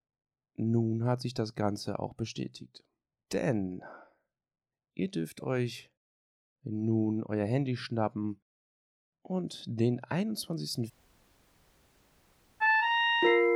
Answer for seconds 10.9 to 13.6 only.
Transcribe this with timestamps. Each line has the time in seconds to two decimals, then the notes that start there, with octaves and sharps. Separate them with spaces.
12.61 A5
12.81 A#5
13.22 F4 A#4 C7